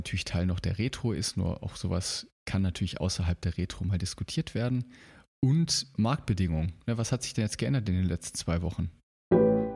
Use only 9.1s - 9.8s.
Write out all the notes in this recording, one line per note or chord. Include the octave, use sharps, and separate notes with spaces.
A1 G4 B4